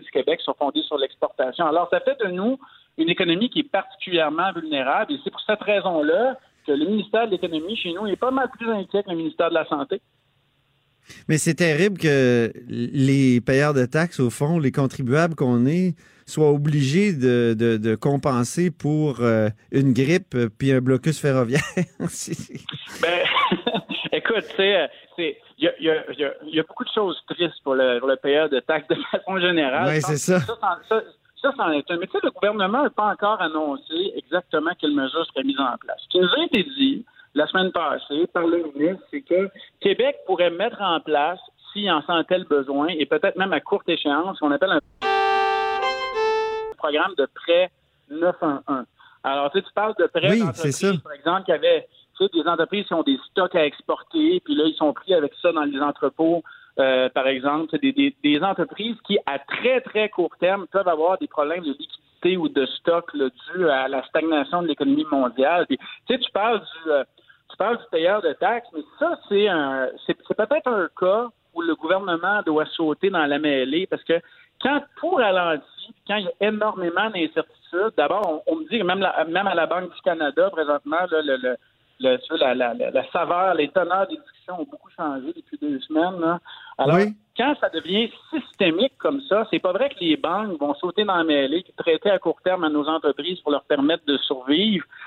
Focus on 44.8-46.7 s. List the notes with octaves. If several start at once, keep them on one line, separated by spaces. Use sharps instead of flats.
G4 A4
C5 C6
A4